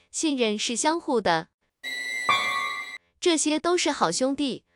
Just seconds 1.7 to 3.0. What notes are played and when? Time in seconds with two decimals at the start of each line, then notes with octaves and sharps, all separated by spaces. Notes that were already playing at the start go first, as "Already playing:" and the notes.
1.84 B6 C7
2.29 C#6 D6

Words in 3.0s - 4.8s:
这些都是好兄弟。